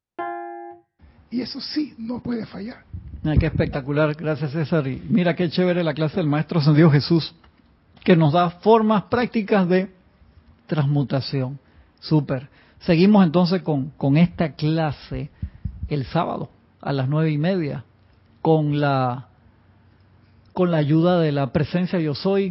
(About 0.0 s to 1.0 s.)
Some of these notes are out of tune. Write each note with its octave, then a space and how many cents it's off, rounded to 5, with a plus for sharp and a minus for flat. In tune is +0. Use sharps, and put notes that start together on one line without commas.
F4 -15 G#5 -45